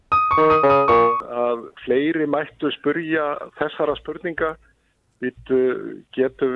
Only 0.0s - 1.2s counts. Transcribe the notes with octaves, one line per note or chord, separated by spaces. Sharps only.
D#6
C#6
D#3
D#6
C#3
D#6
A#2 C#6